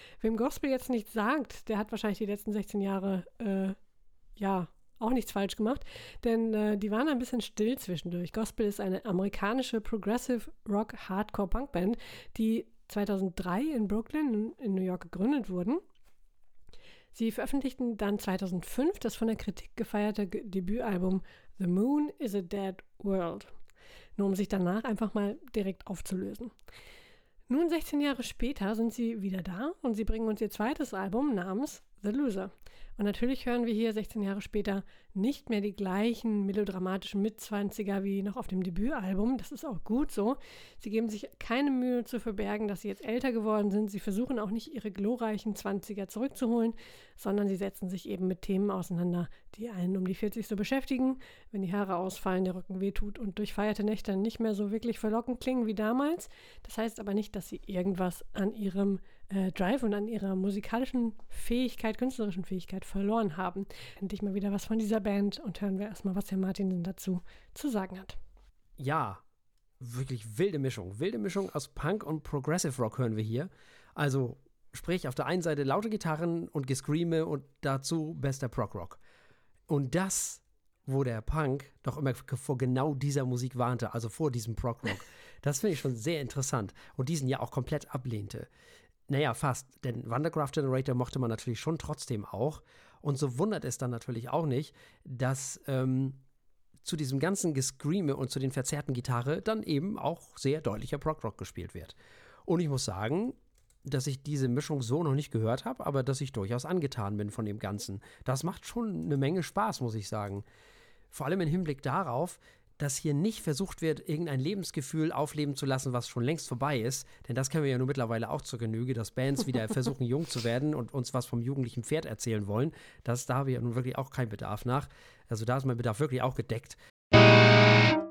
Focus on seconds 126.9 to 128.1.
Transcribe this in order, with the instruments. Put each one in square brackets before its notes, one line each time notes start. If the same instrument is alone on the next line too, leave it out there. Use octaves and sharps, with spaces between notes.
[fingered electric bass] A#2 [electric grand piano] G3 E4 D#5 [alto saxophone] G#3 [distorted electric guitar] D#4 F#4